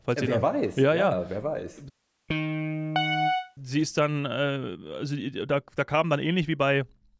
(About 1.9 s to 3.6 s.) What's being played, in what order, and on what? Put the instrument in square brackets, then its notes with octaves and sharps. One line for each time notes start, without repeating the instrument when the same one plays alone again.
[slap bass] D#3
[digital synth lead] F#5